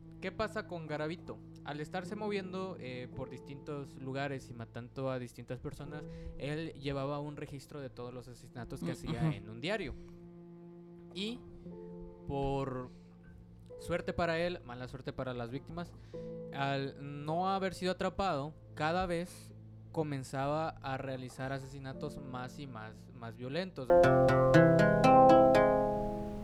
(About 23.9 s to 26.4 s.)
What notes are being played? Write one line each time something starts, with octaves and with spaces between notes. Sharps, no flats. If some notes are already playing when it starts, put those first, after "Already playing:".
Already playing: F2 F3
C3
C3
E3
G#3
C4
E4
G#3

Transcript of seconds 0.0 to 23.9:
¿qué pasa con Garavito? Al estarse moviendo eh, por distintos lugares y matando a distintas personas, él llevaba un registro de todos los asesinatos que Mm, hacía en un diario. Y por suerte para él, mala suerte para las víctimas, al no haber sido atrapado, cada vez comenzaba a realizar asesinatos más y más, más violentos.